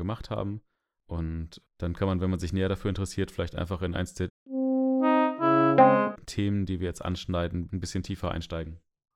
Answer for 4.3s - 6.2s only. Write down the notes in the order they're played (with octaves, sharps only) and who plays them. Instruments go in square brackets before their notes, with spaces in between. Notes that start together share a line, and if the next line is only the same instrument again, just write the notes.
[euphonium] C4
[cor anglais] D#4
[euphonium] C#3 [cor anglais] E4
[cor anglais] G#3 [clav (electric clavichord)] C4